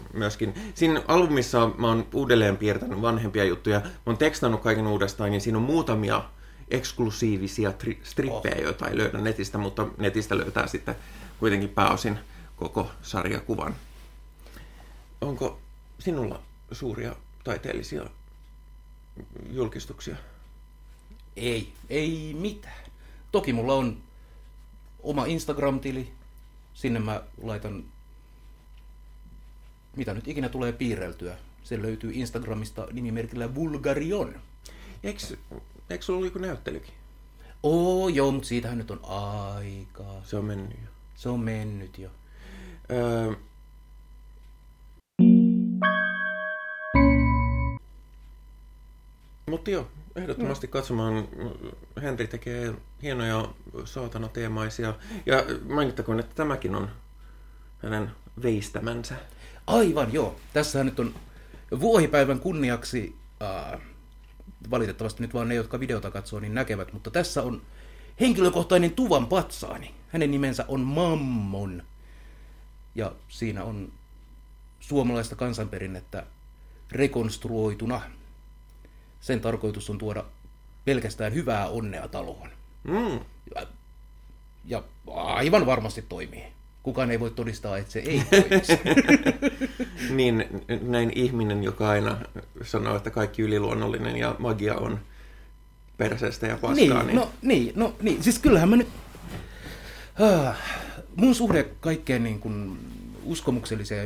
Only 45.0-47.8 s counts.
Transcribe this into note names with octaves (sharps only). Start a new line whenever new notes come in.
F#3 A#3
D#5 C#6 G6 G#6
C2 A#2 C#4 B5 C6 C#7